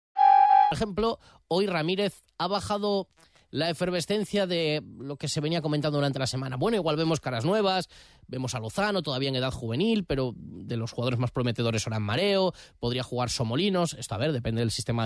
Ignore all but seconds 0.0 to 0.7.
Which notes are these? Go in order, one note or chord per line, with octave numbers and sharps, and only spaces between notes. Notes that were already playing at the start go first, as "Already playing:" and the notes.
G5 G#5
G5